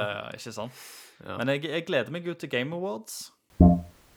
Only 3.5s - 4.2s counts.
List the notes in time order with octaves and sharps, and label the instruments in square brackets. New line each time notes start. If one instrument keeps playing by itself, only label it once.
[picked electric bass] F2